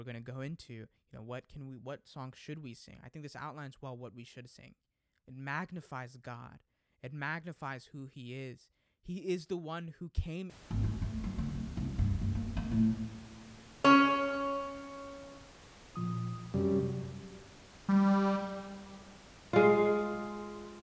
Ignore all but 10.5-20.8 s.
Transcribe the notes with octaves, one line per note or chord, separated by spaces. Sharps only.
G#1
G#3
A3
F#3
D3
C3
C2
G2
F#2
A#3
A#3
A2
C#4 C#5
A#2 F3 D#6
F#2 C3 G3
G3
G#3 F4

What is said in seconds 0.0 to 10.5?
gonna go into you know what can we what song should we sing? I think this outlines well what we should sing. It magnifies God. It magnifies who He is. He is the one who came